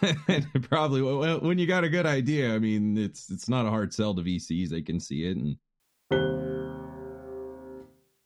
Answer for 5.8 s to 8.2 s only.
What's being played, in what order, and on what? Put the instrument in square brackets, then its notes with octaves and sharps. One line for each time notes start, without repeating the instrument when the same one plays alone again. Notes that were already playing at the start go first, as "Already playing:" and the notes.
[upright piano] D#2 C3 G3 C5 F#6 G7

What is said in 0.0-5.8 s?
and probably when you got a good idea, I mean, it's it's not a hard sell to VCs. They can see it, and